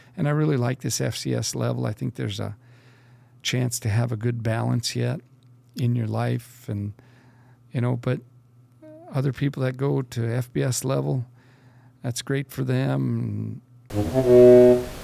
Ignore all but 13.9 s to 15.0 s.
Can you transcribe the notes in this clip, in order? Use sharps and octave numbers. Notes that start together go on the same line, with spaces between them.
G#2
E2
C3
B2